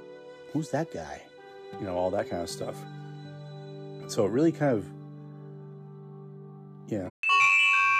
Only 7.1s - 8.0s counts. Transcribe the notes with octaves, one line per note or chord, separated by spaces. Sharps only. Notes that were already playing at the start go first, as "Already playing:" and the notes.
E7
C#6 F#7
D7
E7
F#7
G6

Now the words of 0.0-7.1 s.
who's that guy, you know, all that kind of stuff. So it really kind of, yeah.